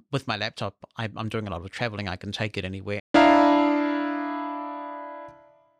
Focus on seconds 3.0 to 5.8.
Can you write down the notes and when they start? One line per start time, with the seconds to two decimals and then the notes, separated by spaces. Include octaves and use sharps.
3.14 D4 E4 D#5 F5 A5 A#5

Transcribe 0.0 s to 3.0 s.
with my laptop, I, am doing a lot of traveling. I can take it anywhere.